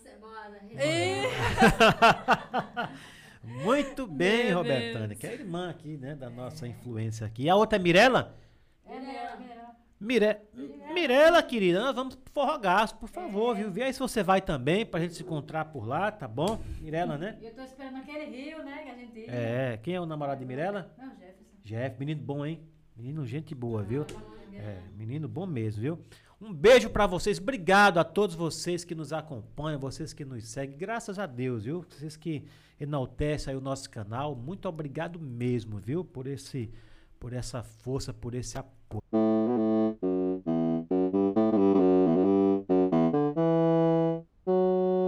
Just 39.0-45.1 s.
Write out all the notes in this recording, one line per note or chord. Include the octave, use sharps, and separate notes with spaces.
A2
B2
A2
F#2
E2
F#2
G2
A2
A2
G2
G2
F#2
E2
F#2
G2
F#2
E2
D3
E3
F#3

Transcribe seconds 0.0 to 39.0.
cebola. Muito bem, Meu Robertânia, Deus. que é a irmã aqui, né? Da nossa influência aqui. E a outra é Mirella? É melhor. Mire... Mirella, querida, nós vamos pro Forrogaço, por favor, viu? Vê aí se você vai também, pra gente se encontrar por lá, tá bom? Mirella, né? Eu tô esperando aquele rio, né, que a gente. É, quem é o namorado de Mirella? Não, Jefferson. Jeff, menino bom, hein? Menino gente boa, viu? É, menino bom mesmo, viu? Um beijo pra vocês. Obrigado a todos vocês que nos acompanham, vocês que nos seguem. Graças a Deus, viu? Vocês que enaltecem aí o nosso canal. Muito obrigado mesmo, viu? Por esse por essa força, por esse apoio,